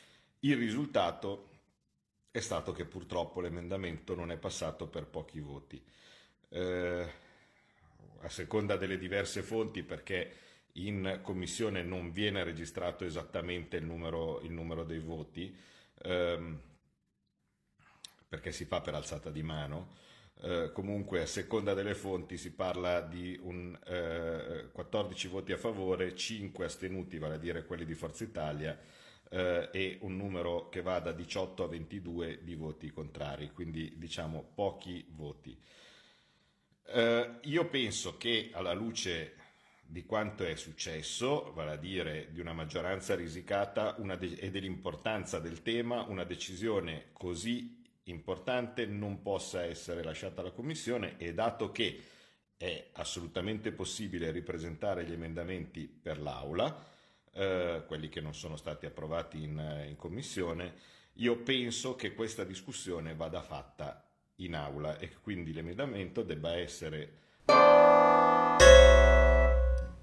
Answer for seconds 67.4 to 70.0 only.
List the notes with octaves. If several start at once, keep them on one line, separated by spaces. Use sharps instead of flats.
E3 B3 D4 C5 D5
B1 E2 F#4 C5 C#5 E5